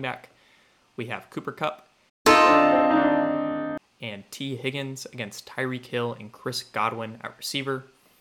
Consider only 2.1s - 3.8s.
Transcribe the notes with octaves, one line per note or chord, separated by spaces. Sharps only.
D#4 F4 A4 D#5
C4
D4
C4
D#4
D4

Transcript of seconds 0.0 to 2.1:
back. We have Cooper Kupp